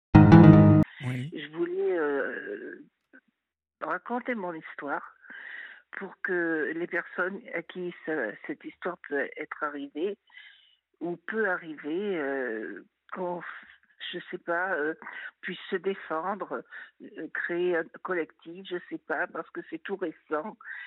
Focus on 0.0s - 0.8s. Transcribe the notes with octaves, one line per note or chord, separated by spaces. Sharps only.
G#2 D#3
G#2 E3
D#3
G#2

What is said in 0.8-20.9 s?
Oui. Je voulais euh, raconter mon histoire pour que les personnes à qui ça- cette histoire peut être arrivée ou peut arriver, euh, qu'on, je sais pas, euh, puisse se défendre, euh, créer un collectif, je sais pas, parce que c'est tout récent.